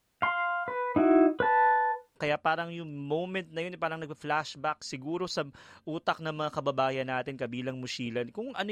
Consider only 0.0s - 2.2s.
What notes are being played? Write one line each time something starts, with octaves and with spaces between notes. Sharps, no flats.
F5 C6
B4
D#4 E4 F#4
B4 A5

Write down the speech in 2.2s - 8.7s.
Kaya parang yung moment na yun, parang nag-flashback siguro sa utak ng mga kababayan natin, kabilang mo, Sheila, kung ano